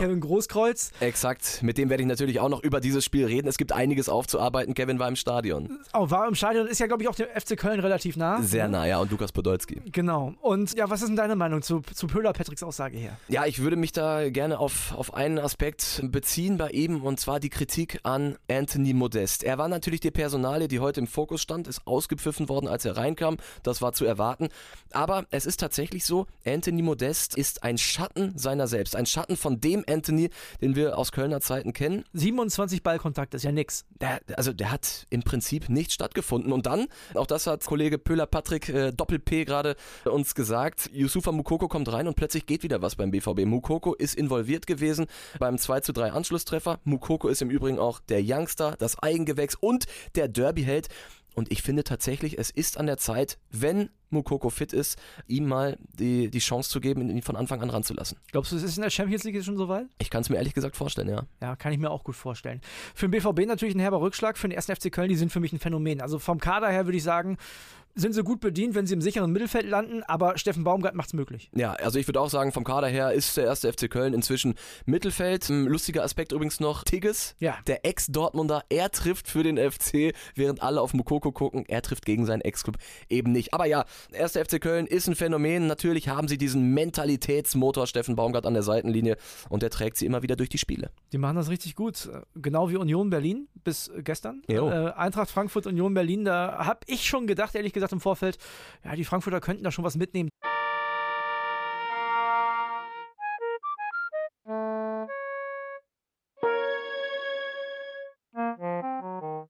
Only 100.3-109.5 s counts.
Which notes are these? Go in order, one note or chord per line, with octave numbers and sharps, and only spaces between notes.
A#4 D5
A#3 F5
G#5
A#4
D6
G#5
F6
D#5
A3
C#5
A#4 C#5 G#6
A#3
F3
C4
F#3
D#3